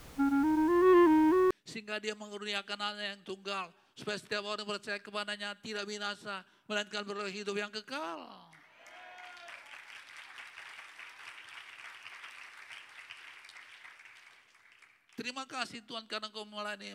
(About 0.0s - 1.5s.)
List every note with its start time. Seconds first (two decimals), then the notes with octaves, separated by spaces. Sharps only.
0.19 C#4
0.31 C#4
0.44 D#4
0.56 D#4
0.68 F4
0.82 F#4
0.94 F4
1.07 D#4
1.32 F#4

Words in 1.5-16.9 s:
sehingga dia mengurniakan anak yang tunggal supaya setiap orang percaya kepadanya tidak binasa melainkan beroleh hidup yang kekal. Terima kasih Tuhan karena kau melayani